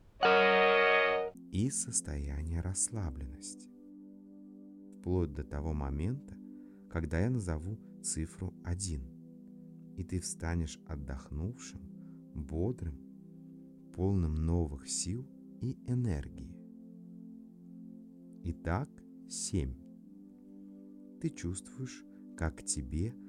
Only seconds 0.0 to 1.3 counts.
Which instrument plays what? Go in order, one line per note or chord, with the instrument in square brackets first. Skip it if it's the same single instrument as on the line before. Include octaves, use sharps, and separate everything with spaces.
[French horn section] F#2 C#5 D#5 [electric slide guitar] A#4 F#5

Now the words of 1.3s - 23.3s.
из состояния расслабленности. Вплоть до того момента, когда я назову цифру 1 и ты встанешь отдохнувшим, бодрым, полным новых сил и энергии. Итак, семь. Ты чувствуешь, как к тебе